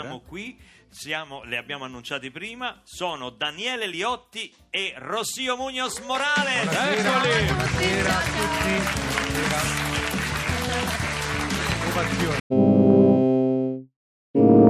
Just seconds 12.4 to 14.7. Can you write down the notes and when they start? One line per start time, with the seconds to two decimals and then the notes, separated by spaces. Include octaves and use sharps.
12.51 G#2 C3 E3 G3
14.35 A2 C#3 F#3 A#3 D#4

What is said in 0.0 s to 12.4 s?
abbiamo qui, siamo, le abbiamo annunciati prima, sono Daniele Liotti e Rossio Munoz Morales. Eccoli! Buonasera a tutti. Ovazione.